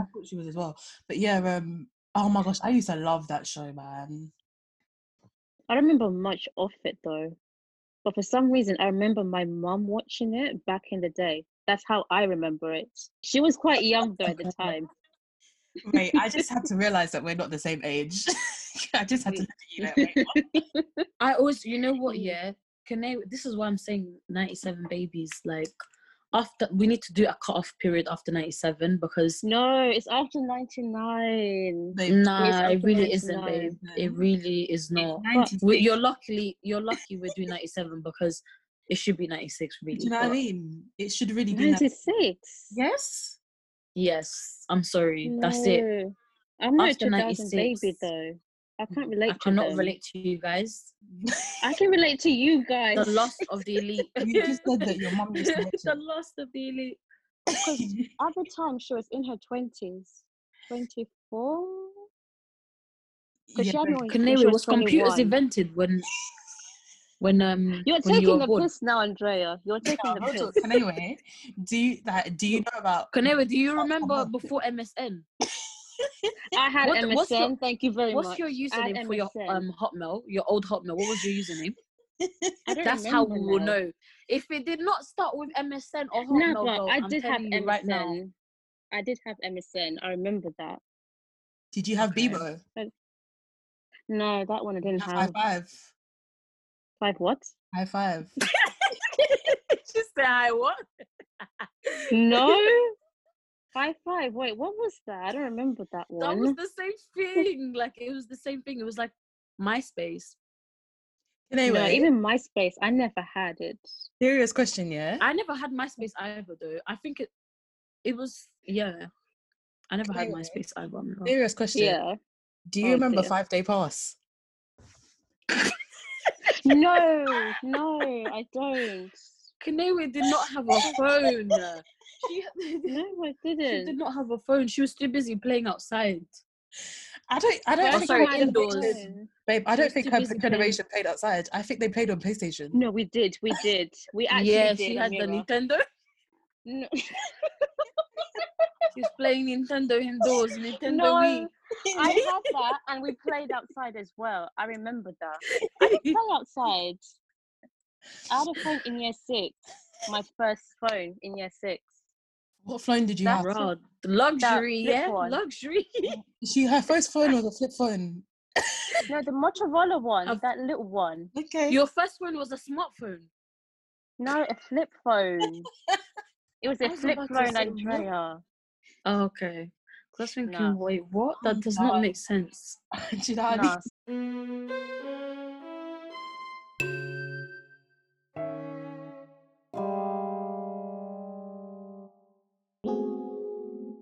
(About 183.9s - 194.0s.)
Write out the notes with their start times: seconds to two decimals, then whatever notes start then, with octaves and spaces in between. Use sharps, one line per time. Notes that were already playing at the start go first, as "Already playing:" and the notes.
184.06 B3
184.67 C5
185.02 C#4
185.61 E4
186.14 C6
186.80 C#3 F4 F#4 C6 G6 E7
188.36 D#3 C#4 E5
189.74 G3 G#3 F5
192.84 G#3 A3 B3 C4 F#4 G#4